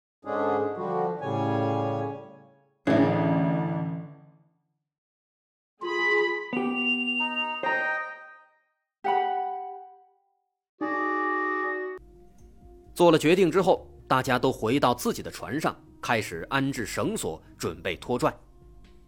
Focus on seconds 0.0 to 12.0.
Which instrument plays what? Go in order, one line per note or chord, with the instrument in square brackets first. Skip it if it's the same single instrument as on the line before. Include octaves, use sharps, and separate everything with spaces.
[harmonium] G#2 D3 G#3 C#4 D4 G#4
D3 F3 G3 F#4
A2 C#3 G3 C#5 G#5
[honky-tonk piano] A1 [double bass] D3 E3 [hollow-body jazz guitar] D4 G#4 [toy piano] C#5 E5
[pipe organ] F4 [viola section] G#4 B5
[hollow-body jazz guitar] B3 G4 [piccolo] F7
[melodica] D#4
[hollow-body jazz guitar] C5 A#5 [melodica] D#5 G5
[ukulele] G4 F#5 B5
[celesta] D#4 [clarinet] F#4 [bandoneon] G#4 D5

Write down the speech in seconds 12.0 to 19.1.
做了决定之后，大家都回到自己的船上，开始安置绳索，准备拖拽。